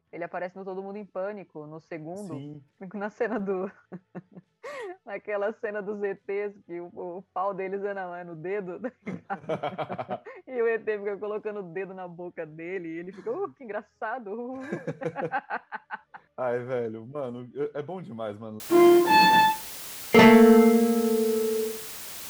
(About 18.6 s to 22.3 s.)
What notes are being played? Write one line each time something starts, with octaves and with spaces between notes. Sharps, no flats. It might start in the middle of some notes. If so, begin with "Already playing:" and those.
F4
A5
A3 A#3 A4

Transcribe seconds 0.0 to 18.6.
Ele aparece no Todo Mundo em Pânico, no segundo, Sim. na cena do. Naquela cena dos ETs, que o, o pau deles é, na, é no dedo, e o ET fica colocando o dedo na boca dele, e ele fica, uh, que engraçado! uh." Ai, velho, mano, é bom demais, mano.